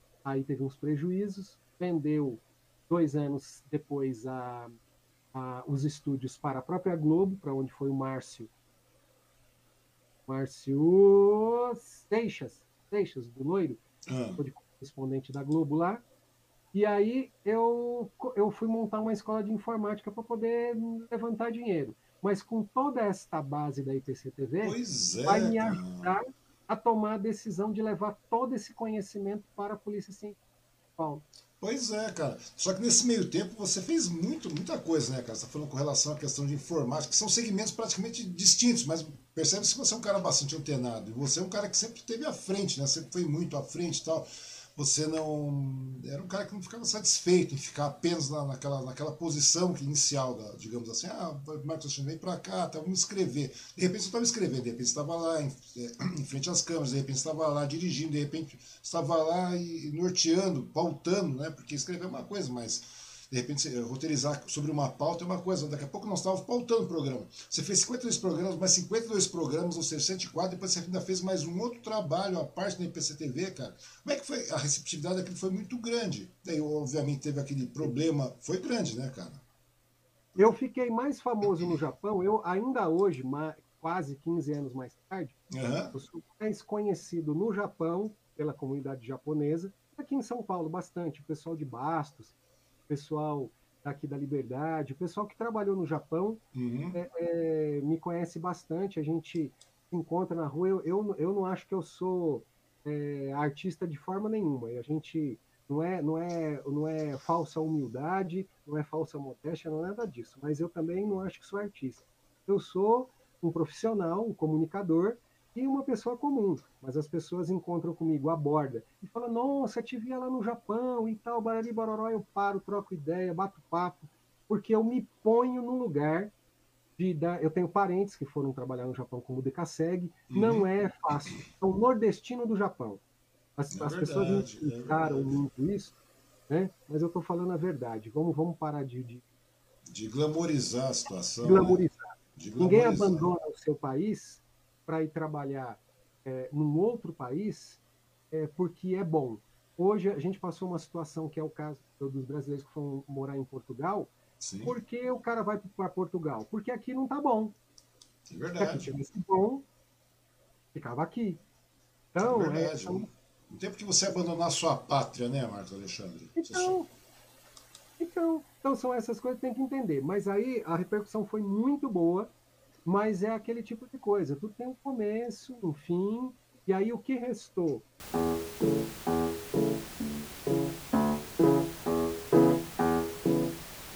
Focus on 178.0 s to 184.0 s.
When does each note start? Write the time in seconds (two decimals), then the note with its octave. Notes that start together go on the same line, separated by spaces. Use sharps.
178.14 E2
178.60 C#3 E3 A3
179.07 E2
179.54 C#3 E3 A3
180.00 D2
180.47 C#3 E3
180.93 D2
181.39 C#3 E3
181.86 E2
182.32 C#3 E3 B3
182.79 E2
183.25 C#3 E3 B3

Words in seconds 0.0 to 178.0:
Aí teve uns prejuízos, vendeu dois anos depois a, a, os estúdios para a própria Globo, para onde foi o Márcio. Márcio Seixas, Seixas, do Loiro, ah. de correspondente da Globo lá. E aí eu, eu fui montar uma escola de informática para poder levantar dinheiro. Mas com toda esta base da IPC TV, é, vai me ajudar a tomar a decisão de levar todo esse conhecimento para a Polícia de Paulo. Pois é, cara. Só que nesse meio tempo você fez muito, muita coisa, né, cara? Você está falando com relação à questão de informática, que são segmentos praticamente distintos, mas percebe-se que você é um cara bastante antenado. E você é um cara que sempre esteve à frente, né? Sempre foi muito à frente e tal você não. Era um cara que não ficava satisfeito em ficar apenas na, naquela, naquela posição que inicial, da, digamos assim, ah, Marcos Alexandre vem para cá, tá, vamos escrever. De repente você estava escrevendo, de repente estava lá em, é, em, frente às câmeras, de repente estava lá dirigindo, de repente estava lá e, norteando, pautando, né? Porque escrever é uma coisa, mas de repente roteirizar sobre uma pauta é uma coisa, daqui a pouco nós estávamos pautando o programa. Você fez 52 programas, mais 52 programas, ou seja, 104, depois você ainda fez mais um outro trabalho, a parte da IPCTV, cara. Como é que foi? A receptividade daquilo foi muito grande. Daí, obviamente, teve aquele problema, foi grande, né, cara? Eu fiquei mais famoso no Japão, eu ainda hoje, quase 15 anos mais tarde, uhum. eu sou mais conhecido no Japão pela comunidade japonesa, aqui em São Paulo bastante, o pessoal de Bastos, pessoal aqui da Liberdade, o pessoal que trabalhou no Japão uhum. é, é, me conhece bastante, a gente se encontra na rua, eu, eu, eu não acho que eu sou é, artista de forma nenhuma, a gente não é, não, é, não é falsa humildade, não é falsa modéstia, não é nada disso, mas eu também não acho que sou artista. Eu sou um profissional, um comunicador, e uma pessoa comum, mas as pessoas encontram comigo, aborda, e falam, nossa, te via lá no Japão e tal, barari baroró, eu paro, troco ideia, bato papo, porque eu me ponho no lugar de dar, eu tenho parentes que foram trabalhar no Japão como Decaseg, uhum. não é fácil, são nordestino do Japão. As, é as verdade, pessoas explicaram é muito isso, né? mas eu estou falando a verdade, vamos, vamos parar de, de... De glamorizar a situação. Glamorizar. Né? De glamorizar. Ninguém abandona o seu país para ir trabalhar é, num outro país é, porque é bom. Hoje a gente passou uma situação que é o caso dos brasileiros que foram morar em Portugal. Sim. Por que o cara vai para Portugal? Porque aqui não tá bom. É verdade. Se tivesse bom, ficava aqui. Então, é verdade. É, são... O tempo que você abandonar sua pátria, né, Marcos Alexandre? Então, então, então, são essas coisas que tem que entender. Mas aí a repercussão foi muito boa. Mas é aquele tipo de coisa, tudo tem um começo, um fim, e aí o que restou